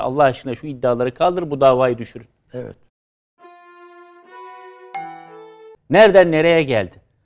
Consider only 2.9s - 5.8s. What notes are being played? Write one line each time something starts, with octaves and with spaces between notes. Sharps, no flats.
F4
F#4 B4
E3 F#5 G5
A4